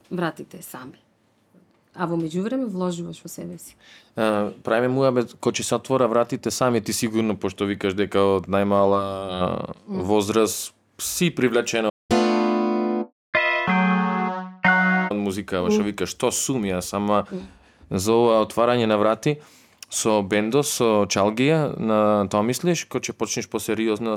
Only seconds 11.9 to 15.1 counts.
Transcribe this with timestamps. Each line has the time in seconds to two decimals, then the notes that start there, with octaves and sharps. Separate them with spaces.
12.11 A3 B3 D4 E4 F4
13.35 F4 B4 D#5 E5
13.67 F#3 A3 G#4 G5
14.65 F#3 D#4 F5 F#6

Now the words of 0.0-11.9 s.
вратите сами. А во меѓувреме вложуваш во себе си. А, правиме муабет кој ќе се отвора вратите сами ти сигурно пошто викаш дека од најмала возраст си привлечена